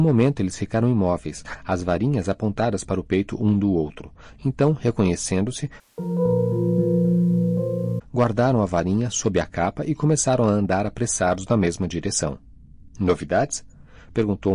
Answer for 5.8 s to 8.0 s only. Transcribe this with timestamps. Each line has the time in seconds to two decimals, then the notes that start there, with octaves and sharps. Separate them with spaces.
5.98 F3 A#4
6.17 B4
6.25 A#2 A#4
6.52 F3
6.78 F3
7.05 F3
7.30 A#2
7.57 F3 C5
7.84 A#2